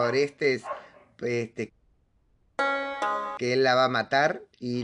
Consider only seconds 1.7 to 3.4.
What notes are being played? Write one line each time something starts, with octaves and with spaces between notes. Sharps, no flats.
C#4
G#3